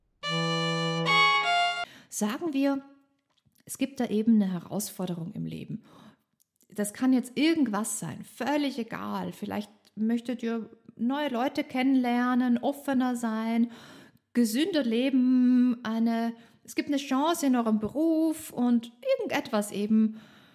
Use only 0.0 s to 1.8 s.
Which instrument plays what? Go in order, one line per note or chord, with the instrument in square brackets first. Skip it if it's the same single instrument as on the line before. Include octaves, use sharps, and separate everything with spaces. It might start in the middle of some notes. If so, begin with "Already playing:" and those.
[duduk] E3 [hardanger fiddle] D5
[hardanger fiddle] G#4 C#6
F5